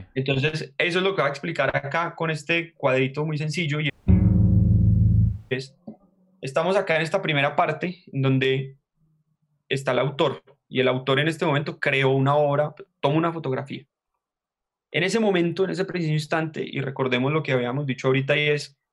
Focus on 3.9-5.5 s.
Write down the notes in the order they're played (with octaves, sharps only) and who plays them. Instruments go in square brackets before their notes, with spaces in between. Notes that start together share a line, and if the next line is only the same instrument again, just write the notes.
[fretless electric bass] A1 F2 G#2 F#3